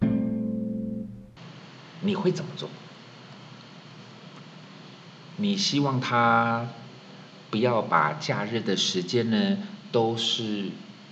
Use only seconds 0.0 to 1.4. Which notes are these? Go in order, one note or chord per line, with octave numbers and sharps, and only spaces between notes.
A#2 G3 A3 C4